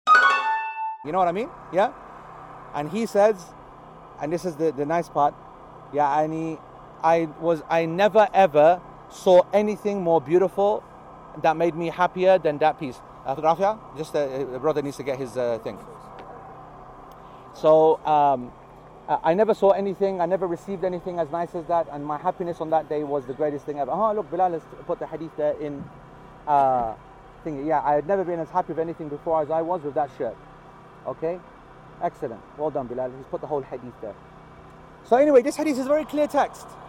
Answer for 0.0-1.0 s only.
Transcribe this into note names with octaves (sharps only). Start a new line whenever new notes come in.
D#6
F#6
C#6
A5